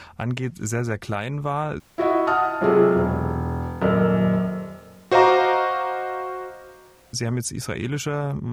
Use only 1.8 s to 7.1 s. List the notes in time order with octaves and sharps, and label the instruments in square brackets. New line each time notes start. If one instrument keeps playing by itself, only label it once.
[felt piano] E4 F#4 D#5 E5
F#5 A5 D#6 F6
C3 F#3 G#3 F4 G#4 A4
E1
D#1 F#2 A4 A#4 D5 D#5
[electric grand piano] F#4 C5 D#5 F5 A#5 D6